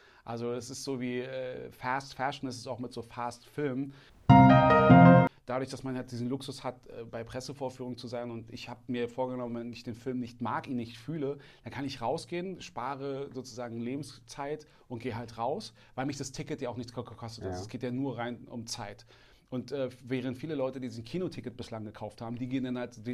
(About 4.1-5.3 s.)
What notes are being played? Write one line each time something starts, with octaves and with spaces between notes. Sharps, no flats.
C3 G3 C4 F5 A#5
D#5 G5
A#4 D#5
C3 F3 C4 C5 F5
C5